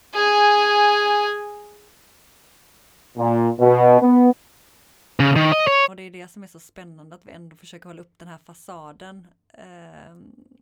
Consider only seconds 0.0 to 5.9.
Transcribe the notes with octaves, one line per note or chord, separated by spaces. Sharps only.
G#4 G#5
A#2
B2
B3
C#3
D#3
D#5
C#5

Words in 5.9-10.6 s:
och det är det som är så spännande att vi ändå försöker hålla upp den här fasaden. Ehm,